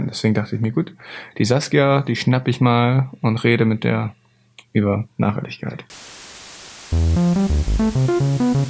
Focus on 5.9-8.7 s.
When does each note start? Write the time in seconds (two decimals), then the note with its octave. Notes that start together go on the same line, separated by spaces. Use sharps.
6.92 E2
7.16 F3
7.36 G3
7.50 D2
7.67 G#1
7.79 A3
7.95 C3
8.08 F4
8.20 C#3
8.40 B3
8.55 C#3